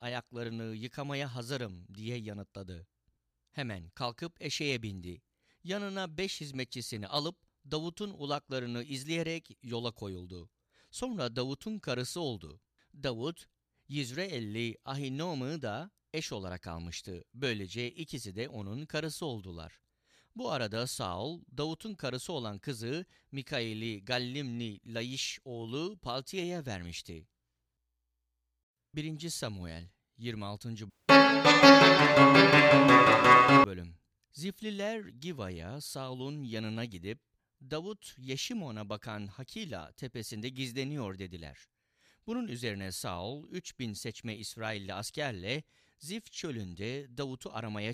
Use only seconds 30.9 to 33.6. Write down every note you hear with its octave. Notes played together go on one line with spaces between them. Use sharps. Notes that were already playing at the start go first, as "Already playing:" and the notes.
A3 C#4
B3 D4
A3 C#4
F#3 A3
D3
C#3
E3 G3
D3
C#3
B2
A2
B2
C#3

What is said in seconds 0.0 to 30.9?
ayaklarını yıkamaya hazırım diye yanıtladı. Hemen kalkıp eşeğe bindi. Yanına beş hizmetçisini alıp Davut'un ulaklarını izleyerek yola koyuldu. Sonra Davut'un karısı oldu. Davut, Yizreelli Ahinom'u da eş olarak almıştı. Böylece ikisi de onun karısı oldular. Bu arada Saul, Davut'un karısı olan kızı Mikail'i Gallimli Laiş oğlu Paltiye'ye vermişti. 1. Samuel 26.